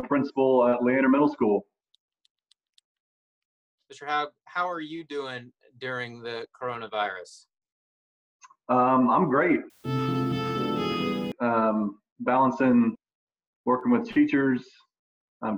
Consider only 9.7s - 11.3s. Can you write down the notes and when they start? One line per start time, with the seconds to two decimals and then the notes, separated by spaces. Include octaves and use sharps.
9.85 C3 A4
10.08 F3 G#3 C4
10.31 F3 A4
10.54 G#3 B3 D4 F#4
10.77 E3 G#4
11.00 G3 B3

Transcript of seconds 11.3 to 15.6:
Um, balancing working with teachers. I'm